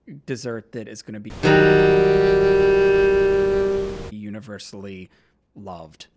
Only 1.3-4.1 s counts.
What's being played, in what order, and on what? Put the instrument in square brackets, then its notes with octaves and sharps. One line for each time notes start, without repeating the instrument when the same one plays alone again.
[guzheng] D#3 F#3 A#5 [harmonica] G3